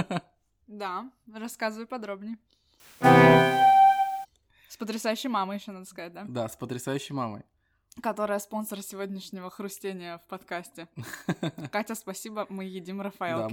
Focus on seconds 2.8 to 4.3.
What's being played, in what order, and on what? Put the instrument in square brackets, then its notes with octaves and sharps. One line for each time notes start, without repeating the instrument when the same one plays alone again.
[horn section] C3 E3 B3 [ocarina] G5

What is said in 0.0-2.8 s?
Да, рассказывай подробнее.